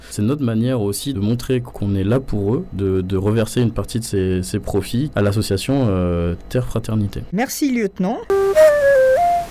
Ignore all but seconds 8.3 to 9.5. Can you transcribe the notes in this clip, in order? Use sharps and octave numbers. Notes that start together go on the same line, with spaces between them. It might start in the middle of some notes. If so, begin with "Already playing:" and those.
Already playing: G4
D#5
D5
C#5
C5
F5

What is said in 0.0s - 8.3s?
C'est notre manière aussi de montrer qu'on est là pour eux, de, reverser une partie de ces, ces profits à l'association Terre Fraternité. Merci lieutenant.